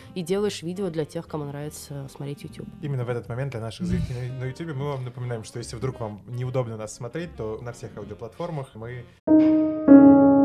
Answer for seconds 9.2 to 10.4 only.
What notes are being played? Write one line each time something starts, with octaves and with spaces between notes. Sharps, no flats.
D#4
C#4